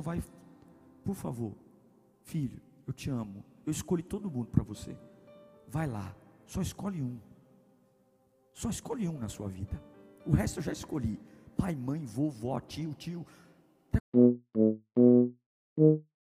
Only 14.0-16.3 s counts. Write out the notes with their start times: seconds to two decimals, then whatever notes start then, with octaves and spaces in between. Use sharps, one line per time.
14.15 B2
14.56 A2
14.97 B2
15.79 D#3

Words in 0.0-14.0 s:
vai, por favor, filho, eu te amo. Eu escolhi todo mundo para você. Vai lá, só escolhe um. Só escolhe um na sua vida. O resto eu já escolhi. Pai, mãe, vovó, tio, tio, até